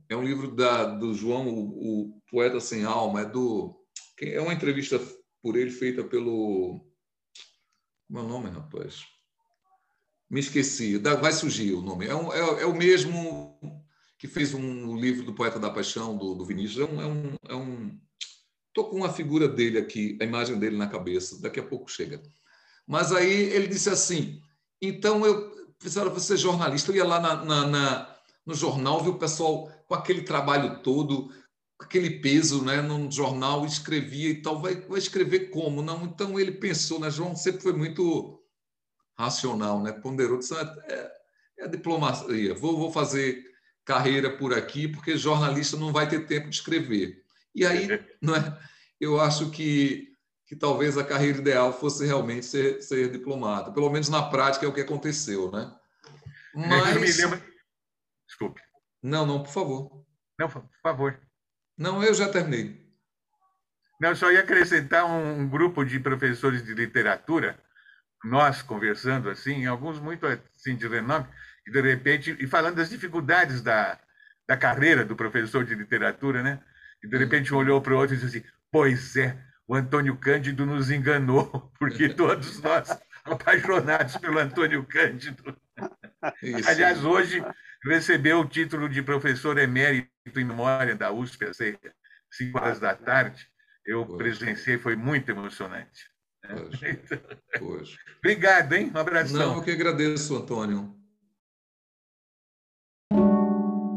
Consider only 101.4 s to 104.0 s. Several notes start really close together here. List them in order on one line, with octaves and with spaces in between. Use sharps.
G#3 D4 F#4 G3